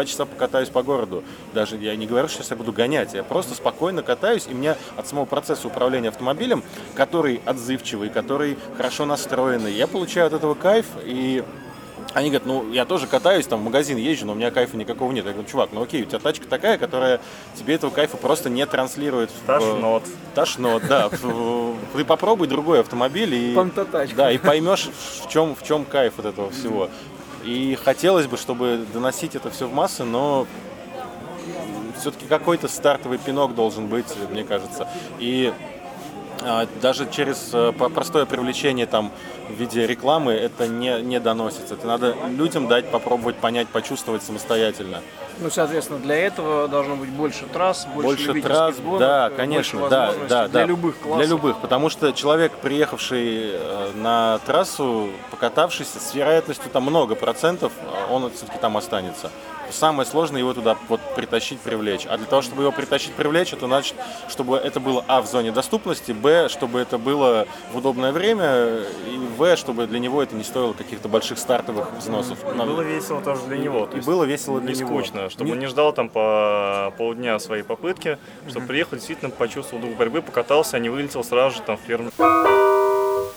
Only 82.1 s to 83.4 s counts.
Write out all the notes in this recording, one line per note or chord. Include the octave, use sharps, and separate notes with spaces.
E4 B4 F5 C#6 D#6
G4 B4 D#5 A#5 B5 D6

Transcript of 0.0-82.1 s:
часа покатаюсь по городу. Даже я не говорю, что сейчас я буду гонять, я просто спокойно катаюсь, и мне от самого процесса управления автомобилем, который отзывчивый, который хорошо настроенный, я получаю от этого кайф, и они говорят, ну, я тоже катаюсь, там, в магазин езжу, но у меня кайфа никакого нет. Я говорю, чувак, ну окей, у тебя тачка такая, которая тебе этого кайфа просто не транслирует. В, Тошнот. Тошнот, да. Ты попробуй другой автомобиль и... Да, и поймешь, в чем, в чем кайф от этого всего. И хотелось бы, чтобы доносить это все в массы, но все-таки какой-то стартовый пинок должен быть, мне кажется. И а, даже через э, простое привлечение там в виде рекламы это не, не доносится. Это надо людям дать попробовать понять, почувствовать самостоятельно. Ну, соответственно, для этого должно быть больше трасс, больше, больше трасс, гонок, да, конечно, да, да, для да, любых классов. Для любых, потому что человек, приехавший э, на трассу, покатавшийся, с вероятностью там много процентов, э, он все-таки там останется самое сложное его туда вот притащить, привлечь. А для того, чтобы его притащить, привлечь, это значит, чтобы это было А в зоне доступности, Б, чтобы это было в удобное время, и В, чтобы для него это не стоило каких-то больших стартовых взносов. И было весело тоже для него. И было весело для не него. скучно, чтобы не... он не ждал там по полдня своей попытки, чтобы приехал, действительно почувствовал дух борьбы, покатался, а не вылетел сразу же там в первом